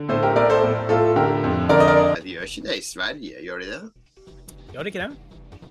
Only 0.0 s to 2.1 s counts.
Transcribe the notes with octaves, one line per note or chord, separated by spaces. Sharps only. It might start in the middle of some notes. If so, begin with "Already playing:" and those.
Already playing: D3
A2 A4 C5
G4 A#4
A2 A#4 D5
A4 C5
A2
A2 F4 A4
D3 G4 A#4
F2
D3 A#4 D5
D#5
A#4 D5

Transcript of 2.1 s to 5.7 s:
De gjør ikke det i Sverige, gjør de det? Gjør de ikke det?